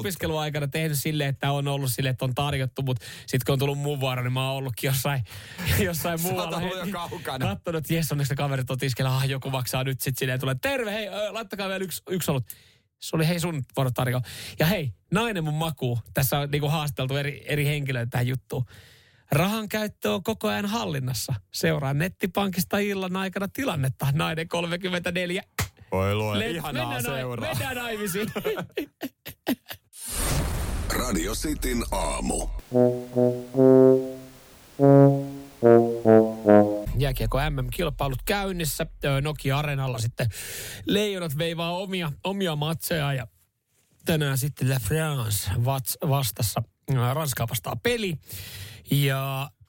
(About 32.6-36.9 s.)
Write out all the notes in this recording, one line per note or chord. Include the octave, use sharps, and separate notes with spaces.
B2
B2
C3
C#3
A#2
A2
G#2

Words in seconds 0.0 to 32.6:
opiskeluaikana tehnyt silleen, että on ollut silleen, että on tarjottu, mutta sitten kun on tullut mun vuoro, niin mä oon ollutkin jossain, jossain Sä oot muualla. ollut jo kaukana. Kattonut, että jes, onneksi ne kaverit on tiskellä, ah, joku maksaa nyt sitten silleen, tulee, terve, hei, laittakaa vielä yksi, yksi ollut. Se oli hei sun vuoro tarjoa. Ja hei, nainen mun maku. Tässä on niinku haasteltu eri, eri henkilöitä tähän juttuun. Rahan käyttö on koko ajan hallinnassa. Seuraa nettipankista illan aikana tilannetta. Nainen 34. Voi lue, Let- ihanaa mennään, seuraa. mennään naimisiin. Radio Cityn aamu.